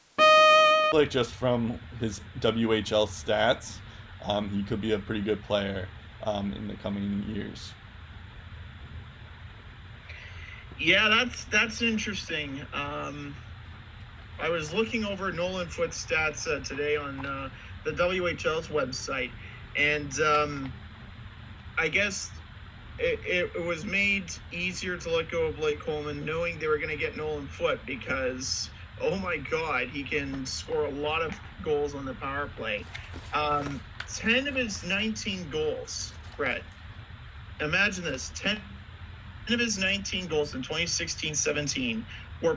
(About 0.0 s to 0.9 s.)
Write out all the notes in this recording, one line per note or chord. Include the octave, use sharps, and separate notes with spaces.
D#5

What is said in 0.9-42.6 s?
like just from his WHL stats, um, he could be a pretty good player um, in the coming years. Yeah, that's that's interesting. Um, I was looking over Nolan Foote's stats uh, today on uh, the WHL's website, and um, I guess it, it, was made easier to let go of Blake Coleman knowing they were going to get Nolan Foote because oh my God, he can score a lot of goals on the power play. Um, Ten of his 19 goals, Brett. Imagine this: ten of his 19 goals in 2016-17 were